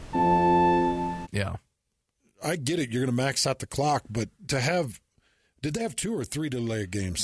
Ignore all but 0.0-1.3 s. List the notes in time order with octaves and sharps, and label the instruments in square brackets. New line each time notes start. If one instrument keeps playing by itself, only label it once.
[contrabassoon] F2 [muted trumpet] A5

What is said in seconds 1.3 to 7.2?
Yeah. I get it. You're going to max out the clock, but to have, did they have two or three delay games?